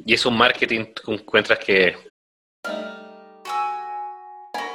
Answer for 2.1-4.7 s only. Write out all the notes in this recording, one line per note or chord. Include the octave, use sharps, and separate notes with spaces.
G3 A3 D#4 F6
F#4 G#5 E6
F#4 A#4 G#5 B5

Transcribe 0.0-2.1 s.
Y es un marketing que encuentras que